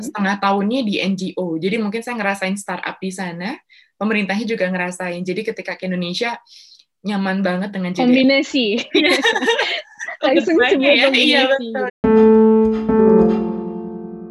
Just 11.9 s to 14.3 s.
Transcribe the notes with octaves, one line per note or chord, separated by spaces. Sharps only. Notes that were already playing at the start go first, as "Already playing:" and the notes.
A3
A3
G3
F#3
F3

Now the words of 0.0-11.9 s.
setengah tahunnya di NGO jadi mungkin saya ngerasain startup di sana pemerintahnya juga ngerasain. Jadi ketika ke Indonesia nyaman banget dengan jadi kombinasi. Langsung ya, iya betul. gitu.